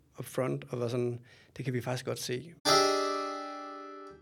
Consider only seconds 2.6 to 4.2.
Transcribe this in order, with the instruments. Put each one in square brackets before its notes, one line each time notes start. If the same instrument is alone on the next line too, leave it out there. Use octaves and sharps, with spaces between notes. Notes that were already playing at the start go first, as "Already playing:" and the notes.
[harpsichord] D4 G4 G#4 D#5 E5